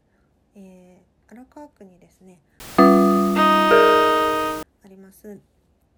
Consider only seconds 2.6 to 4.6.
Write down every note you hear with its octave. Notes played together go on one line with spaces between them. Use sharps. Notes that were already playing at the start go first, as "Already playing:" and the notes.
G3 F4 D#6
D#4
G#4 A#4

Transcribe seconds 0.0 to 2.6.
えー荒川区にですね